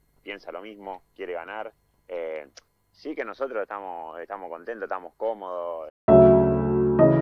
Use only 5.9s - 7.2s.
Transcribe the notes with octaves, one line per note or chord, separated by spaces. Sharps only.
D2 C#3 F#3 E5
C#3 E3 D#5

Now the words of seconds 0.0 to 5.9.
piensa lo mismo, quiere ganar. Eh, sí que nosotros estamos, estamos contentos, estamos cómodos.